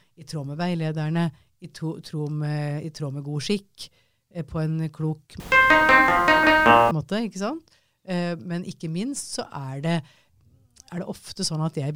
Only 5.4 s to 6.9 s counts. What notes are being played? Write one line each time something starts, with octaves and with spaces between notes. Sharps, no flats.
C5
D#4
C4
F3
D#4
D#4
A#2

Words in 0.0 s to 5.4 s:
i tråd med veilederne, i, to, tro med, i tråd med god skikk, eh, på en klok